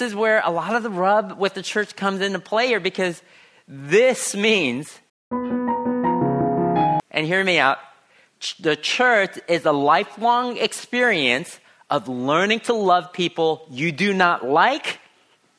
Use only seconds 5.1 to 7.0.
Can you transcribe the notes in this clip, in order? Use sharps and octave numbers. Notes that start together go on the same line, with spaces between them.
B3 B5
B3
B3 A#5
B3
F3 A#5
C#3
C#3
F3
D#3 G#5